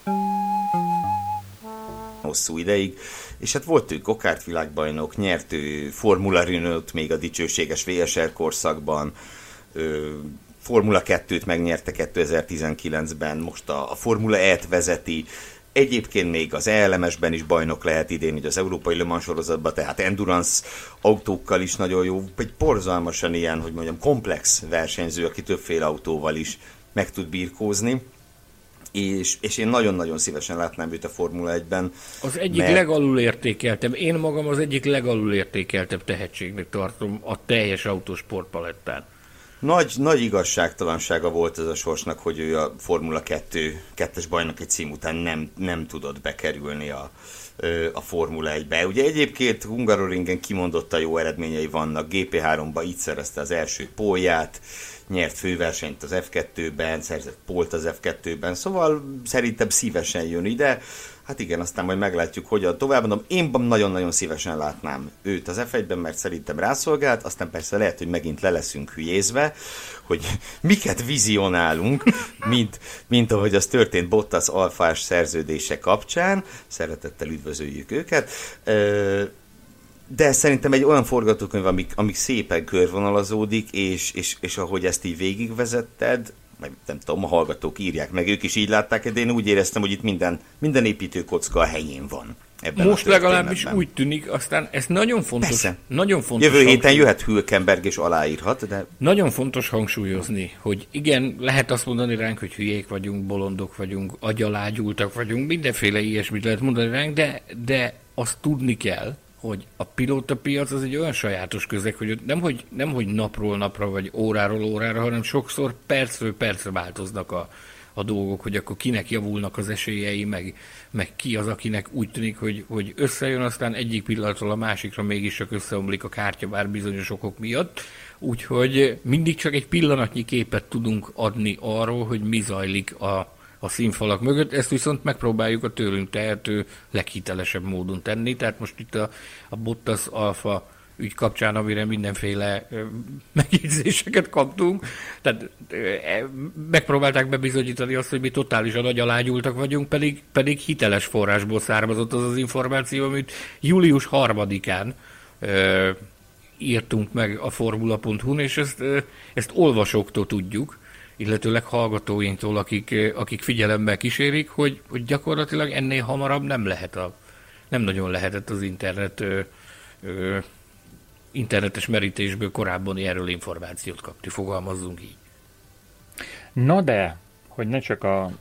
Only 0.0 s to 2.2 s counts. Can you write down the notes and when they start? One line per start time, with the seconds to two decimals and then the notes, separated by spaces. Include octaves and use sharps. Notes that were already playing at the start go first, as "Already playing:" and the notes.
0.07 G3 G#5
0.74 F3
1.04 G2
1.60 A3
1.88 G1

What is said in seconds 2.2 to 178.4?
hosszú ideig, és hát volt ő Gokárt világbajnok, nyert Formula Renault még a dicsőséges VSR korszakban, Formula 2-t megnyerte 2019-ben, most a, a Formula E-t vezeti, Egyébként még az ELMS-ben is bajnok lehet idén, hogy az Európai Le Mans sorozatban, tehát endurance autókkal is nagyon jó, egy porzalmasan ilyen, hogy mondjam, komplex versenyző, aki többféle autóval is meg tud birkózni. És, és én nagyon-nagyon szívesen látnám őt a Formula 1-ben. Az egyik mert... legalul értékeltem, én magam az egyik legalul értékeltebb tehetségnek tartom a teljes autósport palettán. Nagy, nagy igazságtalansága volt ez a sorsnak, hogy ő a Formula 2 kettes bajnoki cím után nem, nem tudott bekerülni a, a Formula 1-be. Ugye egyébként Hungaroringen kimondott a jó eredményei vannak, GP3-ba így szerezte az első pólját, nyert főversenyt az F2-ben, szerzett pólt az F2-ben, szóval szerintem szívesen jön ide. Hát igen, aztán majd meglátjuk, hogy a tovább. Mondom, én nagyon-nagyon szívesen látnám őt az F1-ben, mert szerintem rászolgált, aztán persze lehet, hogy megint le leszünk hülyézve, hogy miket vizionálunk, mint, mint ahogy az történt Bottas alfás szerződése kapcsán. Szeretettel üdvözöljük őket. De szerintem egy olyan forgatókönyv, amik, amik szépen körvonalazódik, és, és, és ahogy ezt így végigvezetted, meg nem tudom, a hallgatók írják meg, ők is így látták, de én úgy éreztem, hogy itt minden, minden építőkocka a helyén van. Ebben Most legalábbis úgy tűnik, aztán ez nagyon fontos. Persze. Nagyon fontos Jövő héten jöhet Hülkenberg és aláírhat, de... Nagyon fontos hangsúlyozni, hogy igen, lehet azt mondani ránk, hogy hülyék vagyunk, bolondok vagyunk, agyalágyultak vagyunk, mindenféle ilyesmit lehet mondani ránk, de, de azt tudni kell, hogy a pilótapiac az egy olyan sajátos közeg, hogy nem hogy, nem, hogy napról napra, vagy óráról órára, hanem sokszor percről percre változnak a, a dolgok, hogy akkor kinek javulnak az esélyei, meg, meg ki az, akinek úgy tűnik, hogy, hogy összejön, aztán egyik pillanatról a másikra mégis csak összeomlik a kártya, bár bizonyos okok miatt. Úgyhogy mindig csak egy pillanatnyi képet tudunk adni arról, hogy mi zajlik a, a színfalak mögött, ezt viszont megpróbáljuk a tőlünk tehető leghitelesebb módon tenni, tehát most itt a, a Bottas Alfa ügy kapcsán, amire mindenféle megjegyzéseket kaptunk. Tehát e, megpróbálták bebizonyítani azt, hogy mi totálisan agyalágyultak vagyunk, pedig, pedig hiteles forrásból származott az az információ, amit július harmadikán e, írtunk meg a formula.hu-n, és ezt, ezt olvasóktól tudjuk, illetőleg hallgatóinktól, akik, akik figyelemmel kísérik, hogy, hogy gyakorlatilag ennél hamarabb nem lehet a, nem nagyon lehetett az internet ö, ö, internetes merítésből korábban erről információt kapni, fogalmazzunk így. Na de, hogy ne csak a...